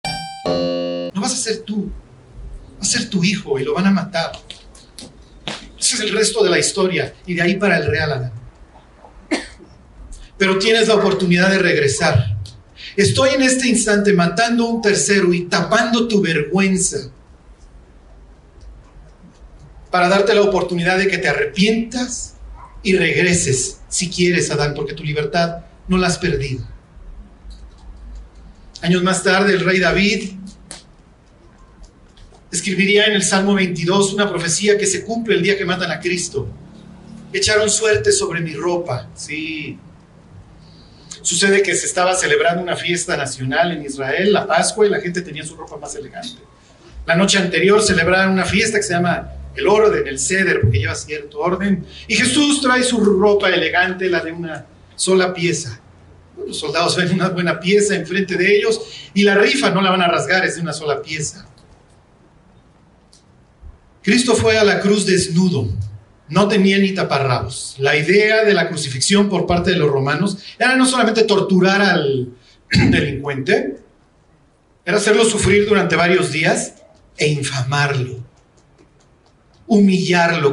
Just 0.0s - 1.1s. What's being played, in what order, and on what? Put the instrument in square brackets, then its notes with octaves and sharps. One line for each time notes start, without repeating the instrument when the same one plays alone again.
[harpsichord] G5
F2